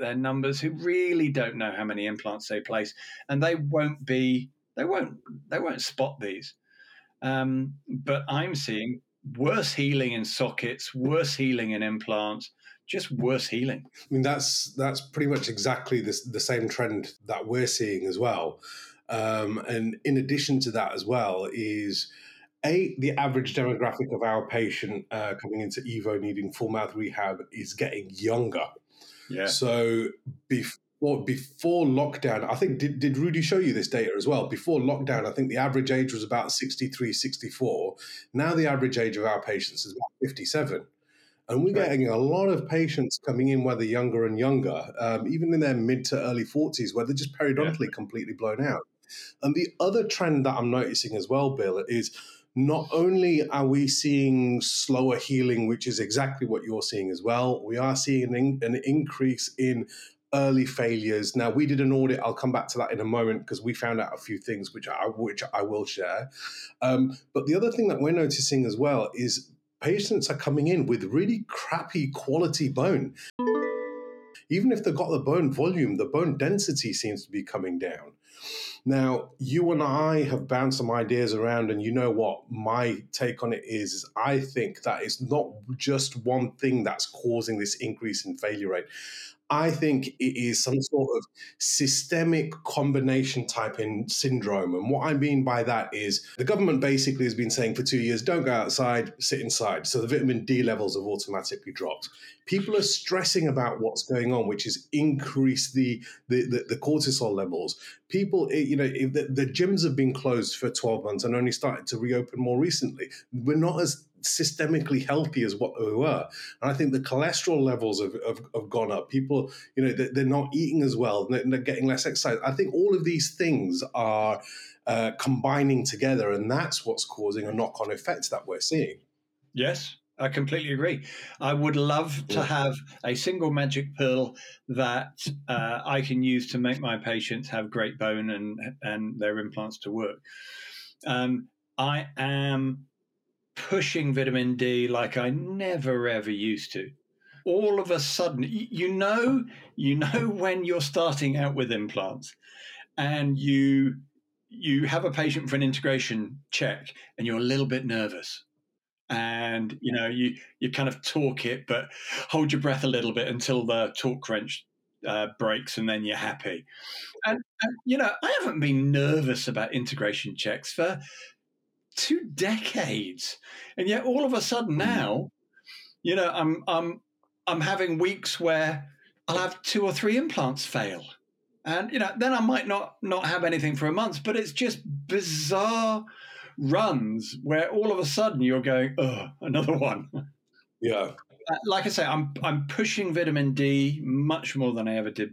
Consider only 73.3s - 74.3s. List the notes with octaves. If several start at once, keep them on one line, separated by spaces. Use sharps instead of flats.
B3
A4
D4
B4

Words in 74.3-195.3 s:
Even if they've got the bone volume, the bone density seems to be coming down. Now, you and I have bounced some ideas around, and you know what my take on it is, is I think that it's not just one thing that's causing this increase in failure rate. I think it is some sort of systemic combination type in syndrome. And what I mean by that is the government basically has been saying for two years, don't go outside, sit inside. So the vitamin D levels have automatically dropped. People are stressing about what's going on, which is increase the, the, the, the cortisol levels. People, eh, you know, the, the gyms have been closed for 12 months and only started to reopen more recently. We're not as systemically healthy as what they were. And I think the cholesterol levels have, have, have gone up. People, you know, they're, not eating as well, they're, they're getting less exercise. I think all of these things are uh, combining together, and that's what's causing a knock on effect that we're seeing. Yes, I completely agree. I would love to have a single magic pill that uh, I can use to make my patients have great bone and and their implants to work. Um, I am pushing vitamin D like I never ever used to. All of a sudden, you know, you know when you're starting out with implants, and you you have a patient for an integration check, and you're a little bit nervous, and you know you you kind of torque it, but hold your breath a little bit until the torque wrench uh, breaks and then you're happy. And, and, you know, I haven't been nervous about integration checks for two decades, and yet all of a sudden hmm. now, you know, I'm I'm I'm having weeks where I'll have two or three implants fail, and you know, then I might not not have anything for a month, but it's just bizarre runs where all of a sudden you're going, oh, another one. Yeah. Uh, like I say, I'm I'm pushing vitamin D much more than I ever did